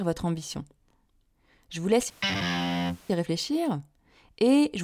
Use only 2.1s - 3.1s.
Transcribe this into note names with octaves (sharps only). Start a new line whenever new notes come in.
G3
F#2
G2
F2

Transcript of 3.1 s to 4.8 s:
y réfléchir et je